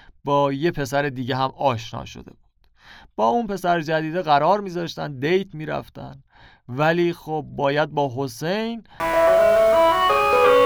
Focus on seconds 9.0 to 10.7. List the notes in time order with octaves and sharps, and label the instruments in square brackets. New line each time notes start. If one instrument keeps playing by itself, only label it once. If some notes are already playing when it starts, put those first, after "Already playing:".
Already playing: [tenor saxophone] E3
[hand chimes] E5
[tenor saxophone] F#3
G#3
G#3
A3
E4
F#4
[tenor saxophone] G#4 [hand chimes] C#5
[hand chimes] B4
[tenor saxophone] C#4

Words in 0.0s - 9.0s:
با یه پسر دیگه هم آشنا شده بود. با اون پسر جدیده قرار میذاشتن دیت می‌رفتن. ولی خب باید با حسین